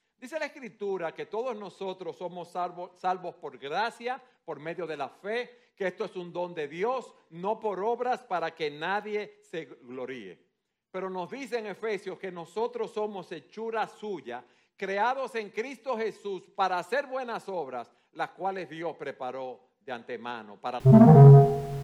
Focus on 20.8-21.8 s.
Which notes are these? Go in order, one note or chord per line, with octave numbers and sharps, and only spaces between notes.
C3
A3
A#3
D#3
C#3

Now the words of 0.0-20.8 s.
dice la Escritura que todos nosotros somos salvos, por gracia, por medio de la fe, que esto es un don de Dios, no por obras para que nadie se gloríe. Pero nos dice en Efesios que nosotros somos hechura suya, creados en Cristo Jesús para hacer buenas obras, las cuales Dios preparó de antemano para